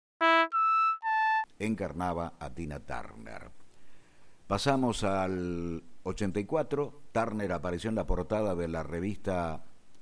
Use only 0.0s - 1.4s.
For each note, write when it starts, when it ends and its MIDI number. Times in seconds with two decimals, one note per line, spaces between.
0.21 0.42 64
0.54 0.94 88
1.04 1.41 81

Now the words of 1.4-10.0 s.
encarnaba a Tina Turner. Pasamos al 84, Turner apareció en la portada de la revista